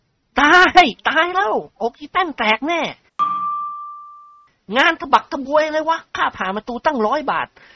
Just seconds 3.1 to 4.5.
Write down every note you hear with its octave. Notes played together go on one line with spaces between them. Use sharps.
D6